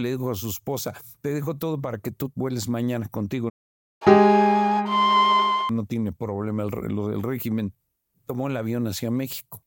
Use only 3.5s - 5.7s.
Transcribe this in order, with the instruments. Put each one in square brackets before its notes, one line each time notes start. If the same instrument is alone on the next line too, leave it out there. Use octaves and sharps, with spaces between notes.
[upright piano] G#3 G4 [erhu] G#5
[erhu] C6